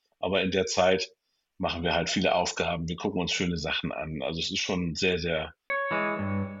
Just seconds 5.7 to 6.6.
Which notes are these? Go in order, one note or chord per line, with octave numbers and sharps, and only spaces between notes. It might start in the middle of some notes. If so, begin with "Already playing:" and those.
Already playing: C#5
E3 G#3
G2